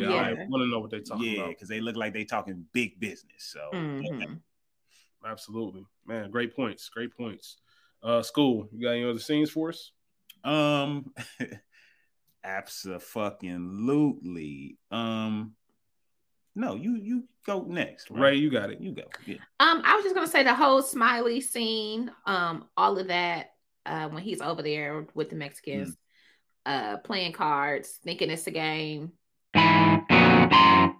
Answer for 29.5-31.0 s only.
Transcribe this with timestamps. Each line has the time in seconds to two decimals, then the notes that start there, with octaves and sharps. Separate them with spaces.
29.55 G#2 E3 B5
30.10 F2 A#2 D3 F#3 B3
30.51 F#2 E3 A#5 C6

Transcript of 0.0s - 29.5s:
Yeah, Yeah. I want to know what they're talking Yeah, about. because they look like they're talking big business. So Mhm. Absolutely, man. Great points. Great points. Uh, school. You got any other scenes for us? um absolutely. Um no, you you go next. Ray, you got it. You go. Yeah. Um, I was just gonna say the whole smiley scene, um, all of that, uh, when he's over there with the Mexicans, uh, playing cards, thinking it's a game,